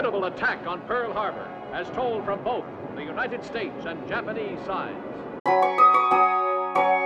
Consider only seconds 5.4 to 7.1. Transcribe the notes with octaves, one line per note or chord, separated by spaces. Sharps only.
F#3 C#4 B5
C#6
D#6
C#6
F#3 C#4 D#6
F#3 C#4 C#6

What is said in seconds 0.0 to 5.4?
incredible attack on Pearl Harbor, as told from both the United States and Japanese sides.